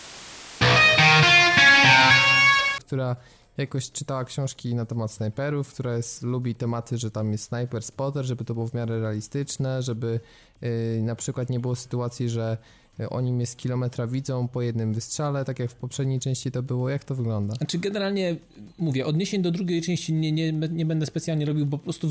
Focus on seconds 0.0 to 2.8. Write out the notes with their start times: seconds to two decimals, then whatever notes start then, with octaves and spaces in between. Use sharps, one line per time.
0.62 B1
0.76 D#5
0.99 D#3
1.23 F4
1.58 C#4
1.84 C3
2.10 C#5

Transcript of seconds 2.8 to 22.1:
która jakoś czytała książki na temat snajperów, która jest, lubi tematy, że tam jest snajper, spotter, żeby to było w miarę realistyczne, żeby yy, na przykład nie było sytuacji, że oni mnie z kilometra widzą po jednym wystrzale, tak jak w poprzedniej części to było. Jak to wygląda? Znaczy generalnie, mówię, odniesień do drugiej części nie, nie, nie będę specjalnie robił, bo po prostu w